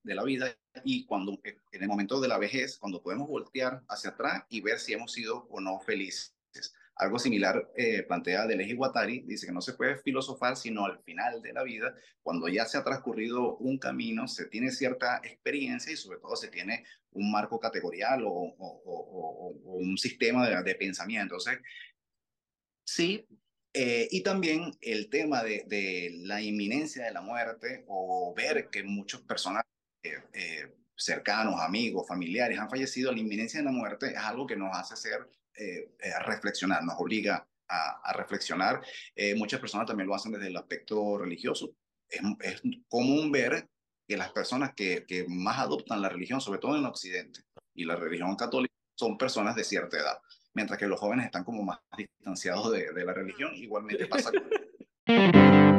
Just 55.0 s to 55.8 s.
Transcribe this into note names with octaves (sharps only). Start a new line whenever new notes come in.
A#3
G3
F3
G2 D3 G3 C4
D3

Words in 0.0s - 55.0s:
de la vida y cuando en el momento de la vejez, cuando podemos voltear hacia atrás y ver si hemos sido o no felices. Algo similar eh, plantea Deleuze Guattari, dice que no se puede filosofar sino al final de la vida, cuando ya se ha transcurrido un camino, se tiene cierta experiencia y sobre todo se tiene un marco categorial o, o un sistema de, de pensamiento. Entonces, sí, eh, y también el tema de, de, la inminencia de la muerte o ver que muchas personas eh, eh, cercanos, amigos, familiares han fallecido, la inminencia de la muerte es algo que nos hace ser, reflexionar, nos obliga a, a reflexionar. muchas personas también lo hacen desde el aspecto religioso. Es, es común ver que las personas que, que más adoptan la religión, sobre todo en Occidente, y la religión católica, son personas de cierta edad mientras que los jóvenes están como más distanciados de, de la religión, igualmente pasa con...